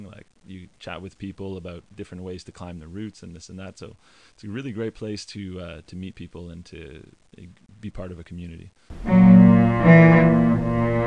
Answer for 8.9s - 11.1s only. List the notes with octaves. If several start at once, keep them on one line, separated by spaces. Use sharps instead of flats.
A#2 F#3
E3
A#2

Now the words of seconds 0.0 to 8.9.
Like you chat with people about different ways to climb the routes and this and that. So it's a really great place to uh, to meet people and to uh, be part of a community.